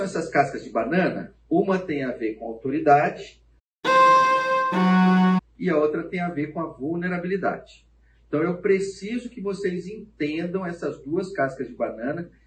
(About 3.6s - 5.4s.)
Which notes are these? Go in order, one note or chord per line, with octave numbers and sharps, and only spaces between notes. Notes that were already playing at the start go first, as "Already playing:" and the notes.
C5
F#3 F#4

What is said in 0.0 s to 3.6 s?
essas cascas de banana? Uma tem a ver com autoridade